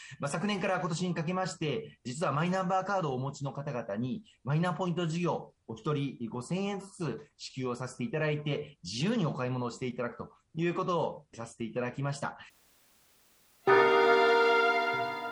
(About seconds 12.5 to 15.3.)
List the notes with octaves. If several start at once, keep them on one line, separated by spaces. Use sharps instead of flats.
B3 D4 D#4 G4 A#4 F5